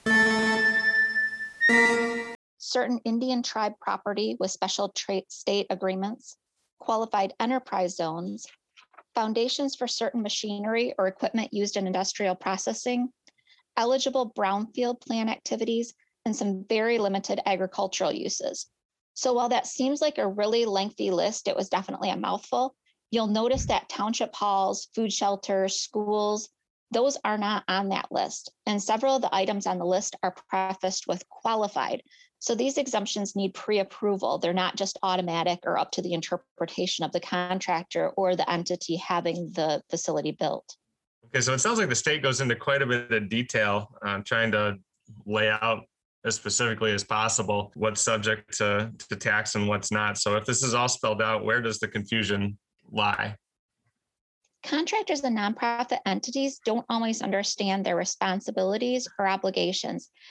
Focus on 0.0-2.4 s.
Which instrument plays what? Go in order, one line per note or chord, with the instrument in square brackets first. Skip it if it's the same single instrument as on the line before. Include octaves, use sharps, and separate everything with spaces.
[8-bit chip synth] A3 A4 [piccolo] A6
[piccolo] A#6
[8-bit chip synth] A#3 A#4 [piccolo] B6